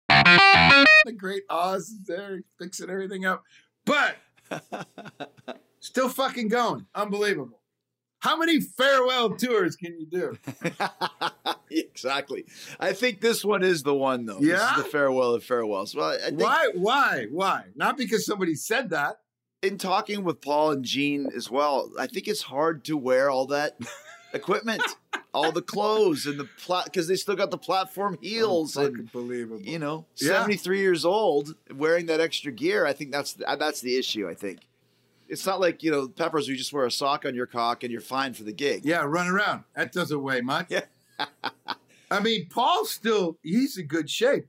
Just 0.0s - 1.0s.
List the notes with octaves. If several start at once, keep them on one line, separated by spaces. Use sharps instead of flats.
C#2
F3
G4
E2
C#4
D#5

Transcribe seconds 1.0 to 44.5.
The great Oz is there fixing everything up. But still fucking going. Unbelievable. How many farewell tours can you do? exactly. I think this one is the one, though. Yeah? This is the farewell of farewells. Well, I think Why? Why? Why? Not because somebody said that. in talking with Paul and Gene as well, I think it's hard to wear all that equipment, all the clothes and the plat because they still got the platform heels and Unbelievable. you know, Yeah. 73 years old wearing that extra gear. I think that's the, that's the issue. I think it's not like you know peppers. You just wear a sock on your cock and you're fine for the gig. Yeah, run around. That doesn't weigh much. Yeah. I mean, Paul's still, he's in good shape.